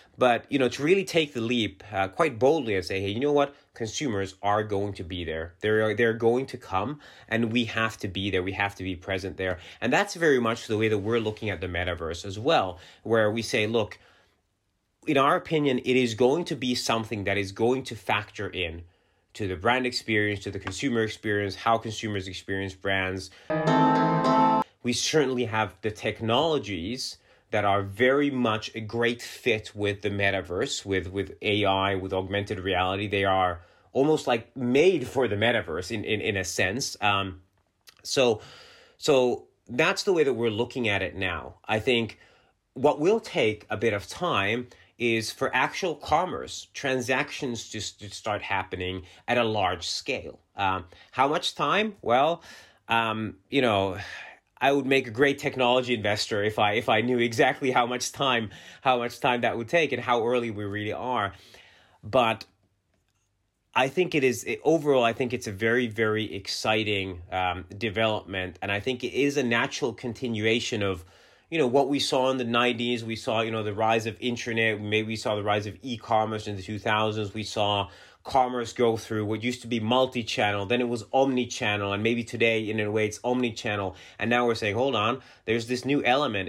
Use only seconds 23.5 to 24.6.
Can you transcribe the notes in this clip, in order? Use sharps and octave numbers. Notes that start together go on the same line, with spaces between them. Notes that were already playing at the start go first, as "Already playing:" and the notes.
Already playing: D#3 E3
A3 C4
E3
A3 C4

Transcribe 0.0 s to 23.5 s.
But you know, to really take the leap uh, quite boldly and say, hey, you know what, consumers are going to be there. They're they're going to come, and we have to be there. We have to be present there, and that's very much the way that we're looking at the metaverse as well, where we say, look, in our opinion, it is going to be something that is going to factor in to the brand experience, to the consumer experience, how consumers experience brands.